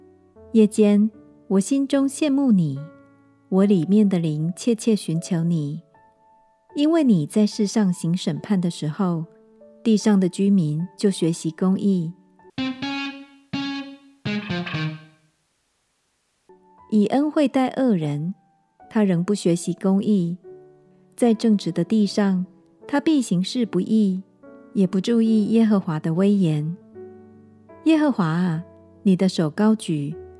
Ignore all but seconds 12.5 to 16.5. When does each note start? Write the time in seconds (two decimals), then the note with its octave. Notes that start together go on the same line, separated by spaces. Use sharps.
12.59 C4
12.83 C#4
13.54 C#4
14.27 G#3
14.50 F3
14.75 D#3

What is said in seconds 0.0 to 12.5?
夜间，我心中羡慕你，我里面的灵切切寻求你，因为你在世上行审判的时候。地上的居民就学习公义，